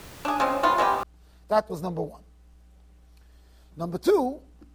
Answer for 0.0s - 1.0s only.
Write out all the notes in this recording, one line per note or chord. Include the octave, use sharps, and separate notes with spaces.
D4 G#4
C#3 G#3 C4
G3 B3 F4
G#3 B3 E4 G4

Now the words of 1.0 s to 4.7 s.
That was number one. Number two,